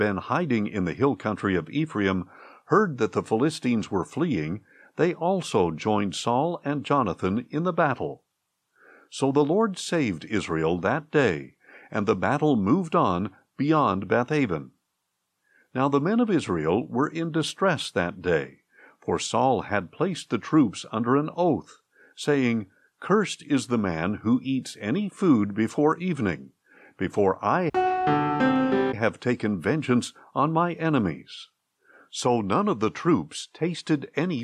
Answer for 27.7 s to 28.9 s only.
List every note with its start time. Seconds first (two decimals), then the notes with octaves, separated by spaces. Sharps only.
27.74 F#4
28.07 D3
28.40 C4
28.72 G3